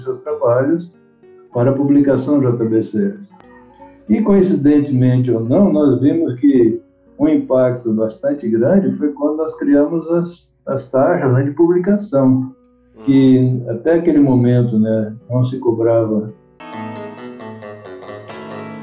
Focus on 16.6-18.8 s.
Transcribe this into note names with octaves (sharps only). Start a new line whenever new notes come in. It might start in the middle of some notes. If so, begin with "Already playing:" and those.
Already playing: E3 B3 D#4 A4 C#5
A2
G#3
B2
A2
G#2
F#2
F#2
G#2
F#2 D#3 A3 C#4 E4
G#2